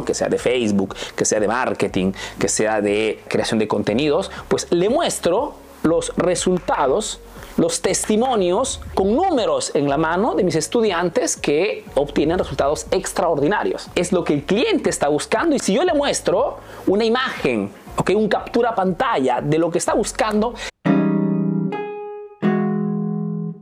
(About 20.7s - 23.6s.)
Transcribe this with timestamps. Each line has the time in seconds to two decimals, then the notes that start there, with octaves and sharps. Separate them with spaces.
20.86 E3 G3 G#3 C#4 D#4
21.72 G#4
22.43 E3 G#3 F#4